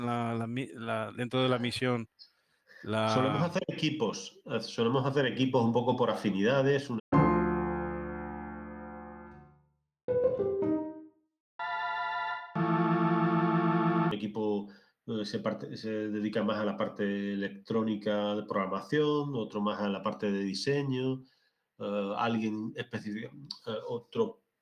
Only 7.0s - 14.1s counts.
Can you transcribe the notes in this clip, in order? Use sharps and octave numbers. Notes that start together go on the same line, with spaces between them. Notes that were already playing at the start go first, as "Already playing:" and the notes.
D2 F3 C6
B4
C5
G4
D#4
F5 A5 B5
E3 F3 A3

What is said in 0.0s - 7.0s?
la, dentro de la misión Solemos hacer equipos, solemos hacer equipos un poco por afinidades, un